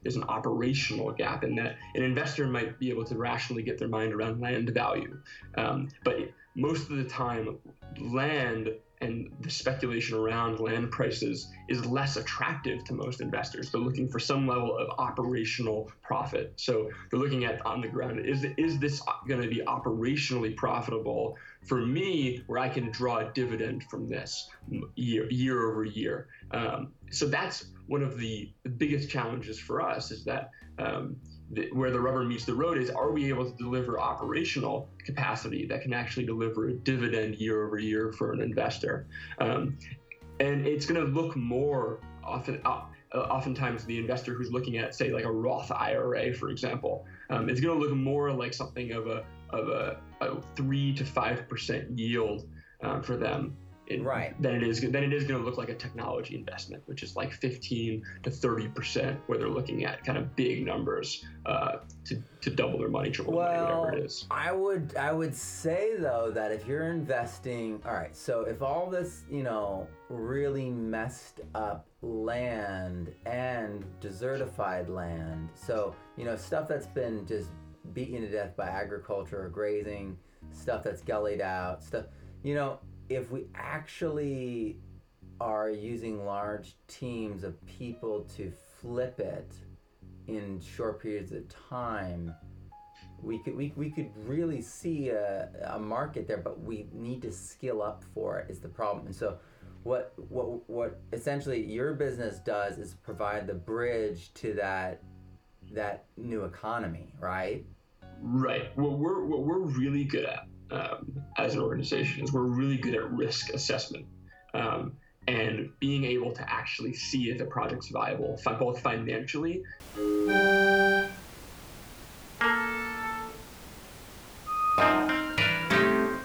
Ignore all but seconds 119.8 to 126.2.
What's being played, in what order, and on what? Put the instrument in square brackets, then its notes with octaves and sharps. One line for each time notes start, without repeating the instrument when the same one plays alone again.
[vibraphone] D#4 G#4 C5
[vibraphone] F#3 [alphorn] G3 [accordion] G5
[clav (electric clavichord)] A#3 [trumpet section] A4
[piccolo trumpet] D#6
[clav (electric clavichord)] F#2 F3 C4 [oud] D#4
[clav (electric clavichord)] C4 [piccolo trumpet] F6
[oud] E3 [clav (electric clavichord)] D4 A#4 B4
[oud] C3 A3 [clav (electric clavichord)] C#4 D#4 G4 [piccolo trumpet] C5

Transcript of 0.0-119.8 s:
there's an operational gap, and that an investor might be able to rationally get their mind around land value, um, but most of the time, land and the speculation around land prices is less attractive to most investors. They're looking for some level of operational profit. So they're looking at on the ground is is this going to be operationally profitable for me, where I can draw a dividend from this year year over year. Um, so that's one of the biggest challenges for us is that. Um, where the rubber meets the road is are we able to deliver operational capacity that can actually deliver a dividend year over year for an investor? Um, and it's going to look more often uh, oftentimes the investor who's looking at say like a roth ira for example um, it's going to look more like something of a of a, a three to five percent yield um, for them it, right. then it is then it is going to look like a technology investment, which is like 15 to 30 percent, where they're looking at kind of big numbers uh, to, to double their money, triple well, money, whatever it is. I would I would say though that if you're investing, all right, so if all this you know really messed up land and desertified land, so you know stuff that's been just beaten to death by agriculture or grazing, stuff that's gullied out, stuff you know if we actually are using large teams of people to flip it in short periods of time, we could we, we could really see a, a market there, but we need to skill up for it is the problem. And so what what what essentially your business does is provide the bridge to that that new economy, right? Right. What we're what we're really good at um, as an organization is we're really good at risk assessment um, and being able to actually see if the project's viable, both financially